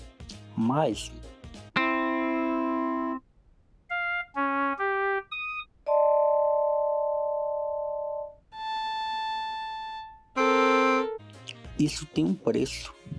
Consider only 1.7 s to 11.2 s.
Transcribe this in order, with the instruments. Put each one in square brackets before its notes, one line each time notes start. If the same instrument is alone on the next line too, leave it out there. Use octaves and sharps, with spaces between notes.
[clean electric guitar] C4 [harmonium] E4
[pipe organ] F5
C#4
G4
D#6
[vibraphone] D5 D#5 A5 C6
[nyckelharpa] A5
[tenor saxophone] C4 [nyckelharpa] A4 A#4